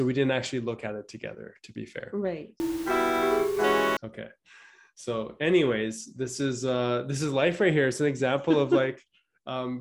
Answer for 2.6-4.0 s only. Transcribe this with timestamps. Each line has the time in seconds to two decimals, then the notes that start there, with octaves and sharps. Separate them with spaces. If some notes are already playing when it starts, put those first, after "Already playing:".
Already playing: D#4 E4
2.87 G3 B3 E4 F#4
3.22 G4
3.31 G#4
3.39 G4
3.57 E3 G#3 C#4 F#4 G#4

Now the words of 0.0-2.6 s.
we didn't actually look at it together, to be fair. Right.